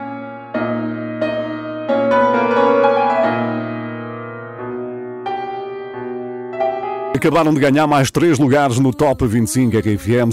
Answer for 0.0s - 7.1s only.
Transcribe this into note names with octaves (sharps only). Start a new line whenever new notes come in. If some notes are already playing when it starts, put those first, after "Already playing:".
Already playing: A#2 C#4 C#5
A#2 D#4 D#5
D#4 D#5
A#2 C#4 C#5
B3 B4
A#3 A#4
B4
C#4 C#5
G#5
G5
E5
A#2 D#4 D#5
B2
G4 G5
B2
E5
G4 G5
G#4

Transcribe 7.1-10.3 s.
acabaram de ganhar mais três lugares no Top 25 RFM,